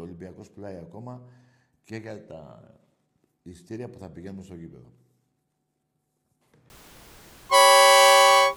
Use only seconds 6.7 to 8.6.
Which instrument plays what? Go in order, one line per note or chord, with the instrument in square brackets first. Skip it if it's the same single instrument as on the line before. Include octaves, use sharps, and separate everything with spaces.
[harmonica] G4 B5 C#6 [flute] C#5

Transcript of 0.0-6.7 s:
Ολυμπιακός πουλάει ακόμα και για τα ιστήρια που θα πηγαίνουν στο γήπεδο.